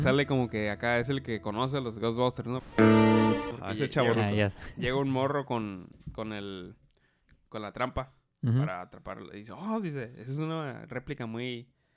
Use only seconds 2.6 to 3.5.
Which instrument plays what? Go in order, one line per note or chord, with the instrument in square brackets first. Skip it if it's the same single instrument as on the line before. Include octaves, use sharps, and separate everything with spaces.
[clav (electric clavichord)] A2 [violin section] D4 A#4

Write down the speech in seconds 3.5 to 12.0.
Porque Ah, ese chavo llega, Ah, llega un morro con, con el con la trampa para atraparlo. Y dice, oh, dice, esa es una réplica muy,